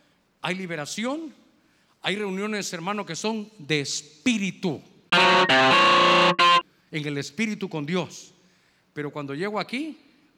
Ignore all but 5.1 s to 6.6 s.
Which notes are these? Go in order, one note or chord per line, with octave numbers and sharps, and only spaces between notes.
F3 F#3
C3
F3 C#5
F4 C5